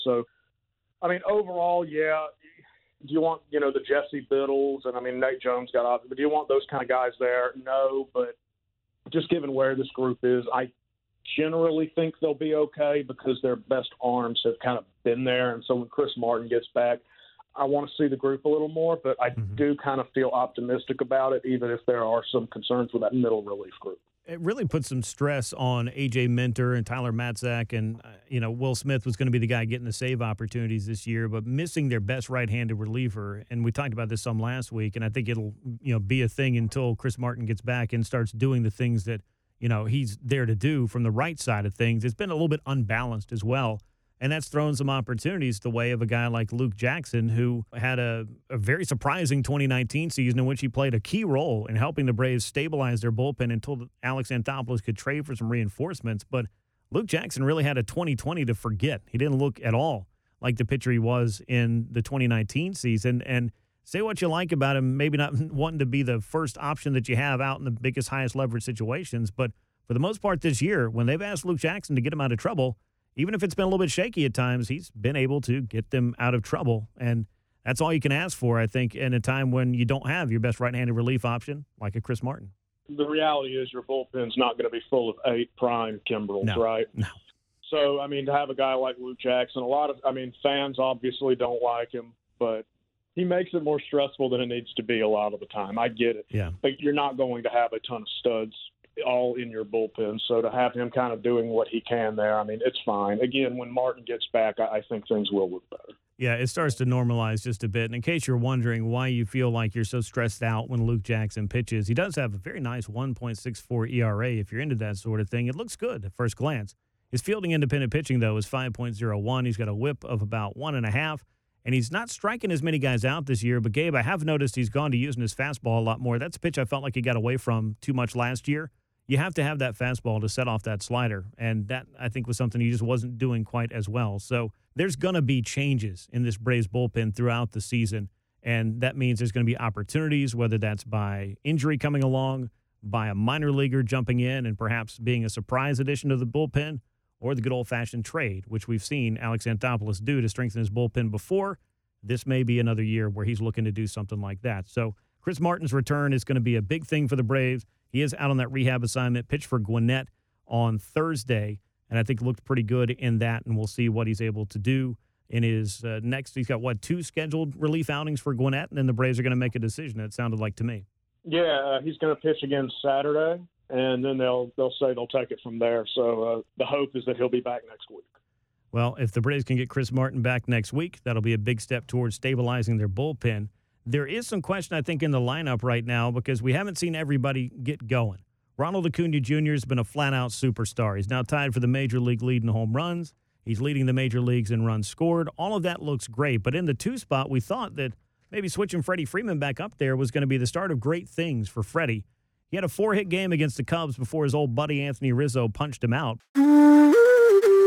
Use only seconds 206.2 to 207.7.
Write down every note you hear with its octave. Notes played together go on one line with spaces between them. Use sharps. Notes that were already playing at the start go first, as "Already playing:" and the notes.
C#4
D4
A#4
B4
A#4
G4
A#4
G4